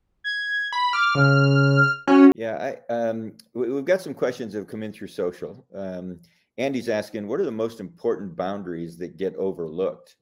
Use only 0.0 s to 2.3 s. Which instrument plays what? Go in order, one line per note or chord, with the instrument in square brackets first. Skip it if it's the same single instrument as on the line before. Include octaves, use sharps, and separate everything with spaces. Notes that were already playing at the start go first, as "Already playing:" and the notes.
[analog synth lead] G#6
[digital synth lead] B5
[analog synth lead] D6 [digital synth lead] F6
[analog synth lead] C#3
[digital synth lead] C#4 [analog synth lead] F#4